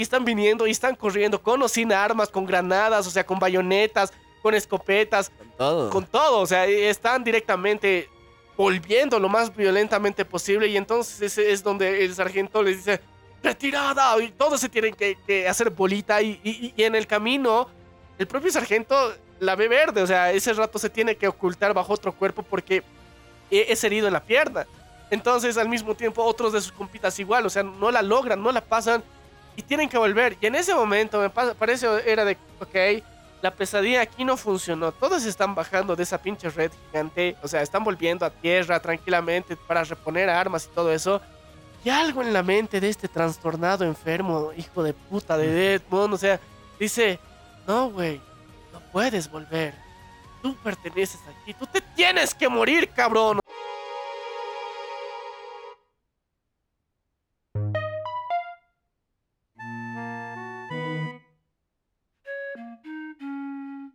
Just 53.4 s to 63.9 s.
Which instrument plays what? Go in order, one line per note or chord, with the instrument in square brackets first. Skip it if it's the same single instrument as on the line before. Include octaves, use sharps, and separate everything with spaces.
[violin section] G#4 A#4 B4 C#5
[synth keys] G#2
D#5
B5
F5
[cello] A#2 [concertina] A5
[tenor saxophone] A#3
F#4
[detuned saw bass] D#3 [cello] B3 [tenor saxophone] B4 [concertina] B5
[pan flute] C#5
A#3
D#4
C#4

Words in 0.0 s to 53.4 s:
están viniendo y están corriendo con o sin armas, con granadas, o sea, con bayonetas, con escopetas, Con todo. con todo. O sea, están directamente volviendo lo más violentamente posible. Y entonces ese es donde el sargento les dice, retirada. Y todos se tienen que, que hacer bolita. Y, y- y en el camino, el propio sargento la ve verde. O sea, ese rato se tiene que ocultar bajo otro cuerpo porque e- es herido en la pierna. Entonces, al mismo tiempo, otros de sus compitas igual. O sea, no la logran, no la pasan. Y tienen que volver. Y en ese momento, me pasa- parece, era de, ok, la pesadilla aquí no funcionó. Todos están bajando de esa pinche red gigante. O sea, están volviendo a tierra tranquilamente para reponer armas y todo eso. Y algo en la mente de este trastornado enfermo, hijo de puta de Deadmond, o sea, dice, no, güey, no puedes volver. Tú perteneces aquí, tú te tienes que morir, cabrón.